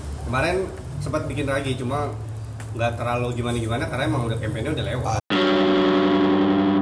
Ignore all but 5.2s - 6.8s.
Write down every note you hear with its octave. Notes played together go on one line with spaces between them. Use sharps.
G2 F#3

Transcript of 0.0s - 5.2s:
Kemarin sempat bikin lagi, cuma nggak terlalu gimana-gimana karena emang udah kampanye udah lewat.